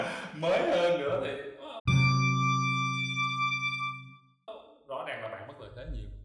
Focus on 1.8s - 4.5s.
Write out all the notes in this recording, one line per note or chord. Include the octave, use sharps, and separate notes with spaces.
C3 F#3 D6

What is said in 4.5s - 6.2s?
rõ ràng là bạn mất lợi thế nhiều.